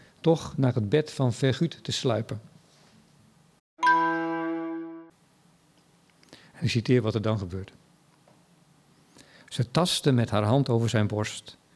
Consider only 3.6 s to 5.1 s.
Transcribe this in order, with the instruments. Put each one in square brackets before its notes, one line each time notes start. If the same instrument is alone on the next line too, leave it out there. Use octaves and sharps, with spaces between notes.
[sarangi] E3 [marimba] B5 G6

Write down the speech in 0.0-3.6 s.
toch naar het bed van Vergut te sluipen.